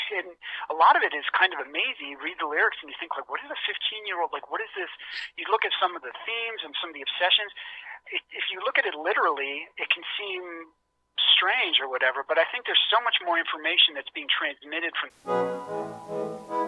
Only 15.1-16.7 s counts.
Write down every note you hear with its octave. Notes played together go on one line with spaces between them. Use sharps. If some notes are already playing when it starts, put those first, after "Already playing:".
B2 F#3 C#4 G#4 B4
A2 E3 G#3
A2 E3 G#3
G#3 B3 E4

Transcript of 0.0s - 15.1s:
and a lot of it is kind of amazing. You read the lyrics and you think like, what is a 15 year old, like, what is this? You look at some of the themes and some of the obsessions. If if you look at it literally, it can seem strange or whatever, but I think there's so much more information that's being transmitted from